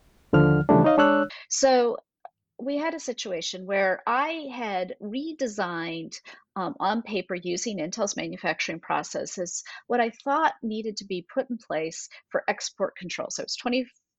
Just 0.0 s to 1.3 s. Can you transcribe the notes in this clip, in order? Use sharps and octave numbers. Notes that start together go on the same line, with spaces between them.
D#2 D3 F3 F6
C#3 E3 F3 G3 A3 D4
D#4 C#5 D#5 F5
G#3 D4 C#5 E6 F#6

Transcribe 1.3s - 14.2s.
So we had a situation where I had redesigned um, on paper using Intel's manufacturing processes what I thought needed to be put in place for export control. So it was 20